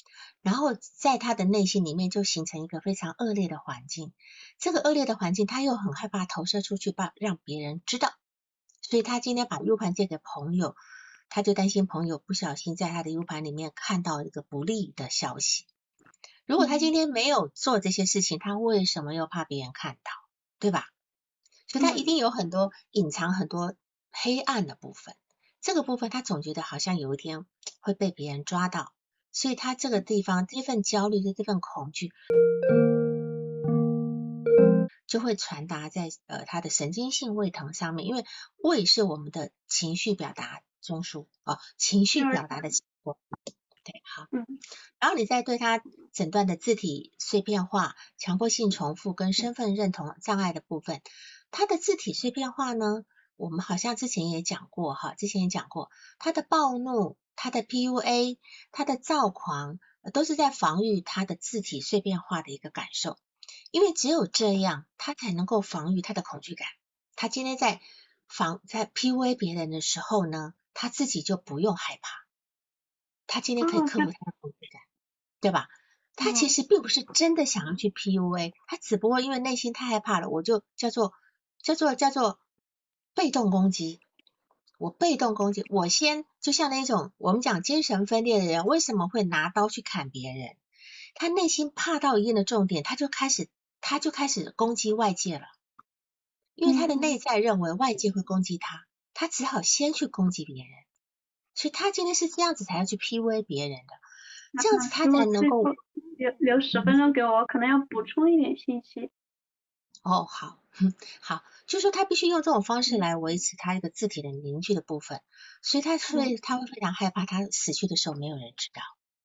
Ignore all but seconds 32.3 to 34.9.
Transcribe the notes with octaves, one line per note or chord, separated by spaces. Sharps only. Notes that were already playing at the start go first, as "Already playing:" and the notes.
Already playing: F3 A#4
C5
D#3 A#3 A#4
D#3 A#3
A#4
F3 G#3 C4 C5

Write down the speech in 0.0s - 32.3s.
然后在他的内心里面就形成一个非常恶劣的环境。这个恶劣的环境，他又很害怕投射出去，把让别人知道，所以他今天把 U 盘借给朋友。他就担心朋友不小心在他的 U 盘里面看到一个不利的消息。如果他今天没有做这些事情，他为什么又怕别人看到？对吧？所以他一定有很多隐藏很多黑暗的部分。这个部分他总觉得好像有一天会被别人抓到，所以他这个地方这份焦虑的这份恐惧